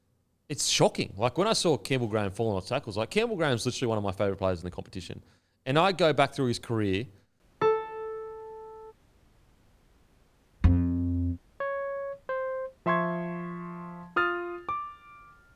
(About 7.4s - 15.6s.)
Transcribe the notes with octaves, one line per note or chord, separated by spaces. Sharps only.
A4
F2
C#5
C5
F3 E5 C6 C#6 G#6
F4 D#6 F6 A6
D6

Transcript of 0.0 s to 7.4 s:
It's shocking. Like when I saw Campbell Graham falling off tackles, like Campbell Graham's literally one of my favorite players in the competition, and I go back through his career.